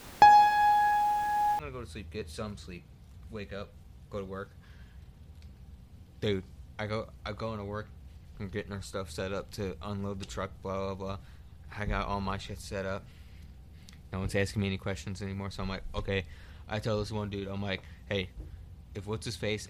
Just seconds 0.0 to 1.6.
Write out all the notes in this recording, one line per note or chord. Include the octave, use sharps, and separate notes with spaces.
G#5